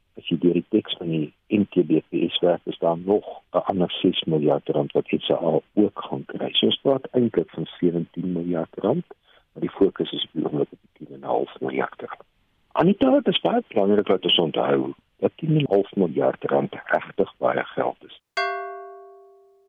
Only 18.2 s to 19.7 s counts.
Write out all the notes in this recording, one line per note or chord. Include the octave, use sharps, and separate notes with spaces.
G4 E5 F5 C#6 F#6 G6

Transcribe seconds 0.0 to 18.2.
As jy deur die teks van die MTBPS werk, is daar nog 'n ander 6 miljard rand wat SA ook gaan kry. So ons praat eintlik van 17 miljard rand, maar die fokus is op die oomblik op die 10,5 miljard rand. Anita het bespreek belangrik dat ons onthou dat 10,5 miljard rand regtig baie geld is.